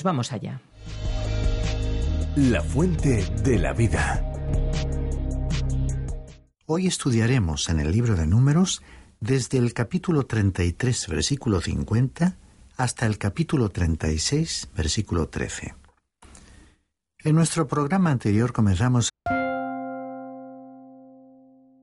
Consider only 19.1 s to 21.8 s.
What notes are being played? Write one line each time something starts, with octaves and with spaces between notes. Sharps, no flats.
C4 F5